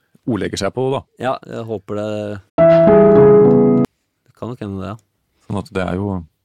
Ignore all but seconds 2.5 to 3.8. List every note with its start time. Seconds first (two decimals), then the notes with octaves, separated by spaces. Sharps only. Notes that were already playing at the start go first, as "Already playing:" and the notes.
2.58 E3 E5
2.87 G3 G#4
3.15 C#3 G#4
3.45 B3